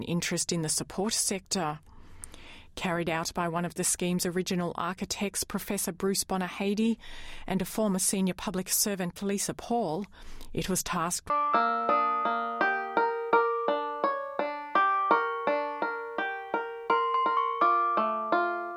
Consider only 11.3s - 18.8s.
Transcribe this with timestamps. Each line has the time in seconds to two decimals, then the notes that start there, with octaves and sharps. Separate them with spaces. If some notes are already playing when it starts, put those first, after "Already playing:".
Already playing: D4 D6
11.54 A#3 E6
11.89 D4 D#6
12.25 A#3
12.61 G4
12.97 A#4
13.33 A#4 D6
13.68 D4
14.04 C#5
14.39 D4
14.75 G4 D6
15.11 A#4 C#6
15.47 D4
15.82 A#4
16.18 G4
16.54 A#4
16.90 A#4 C6
17.14 C6
17.26 A#4
17.37 C#6
17.61 F4 D6
17.97 A3
18.32 F4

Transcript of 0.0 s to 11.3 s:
interest in the support sector. Carried out by one of the scheme's original architects, Professor Bruce Bonyhady, and a former senior public servant, Lisa Paul, it was tasked